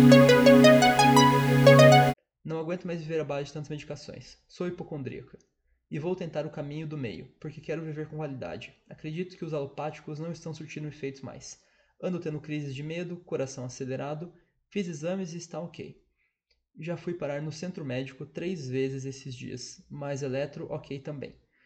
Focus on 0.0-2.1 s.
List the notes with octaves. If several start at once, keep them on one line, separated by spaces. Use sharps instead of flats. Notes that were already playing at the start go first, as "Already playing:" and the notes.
Already playing: C#3 B3 G#4
C#5
B4
C#5
D#5
F#5
G#5
B5
C#5
D#5
F#5